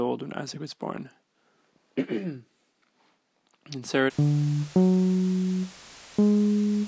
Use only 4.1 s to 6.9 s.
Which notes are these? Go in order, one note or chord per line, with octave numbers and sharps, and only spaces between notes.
D3
F#3
G#3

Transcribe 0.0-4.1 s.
old when Isaac was born. and Sarah